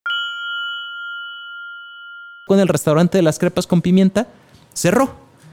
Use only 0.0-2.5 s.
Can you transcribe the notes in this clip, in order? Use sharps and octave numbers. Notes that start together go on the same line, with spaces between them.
F6 F#7